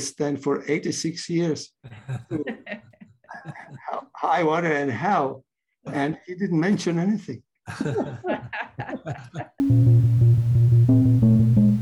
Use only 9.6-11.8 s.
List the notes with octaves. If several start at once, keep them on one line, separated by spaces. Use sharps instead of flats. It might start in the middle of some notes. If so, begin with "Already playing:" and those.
Already playing: C#4
A#2
A#2
A#2
A#2
A#2
A#2
A#2
A#2 C4
A#2
A#2 A3
A#2
A#2 G#3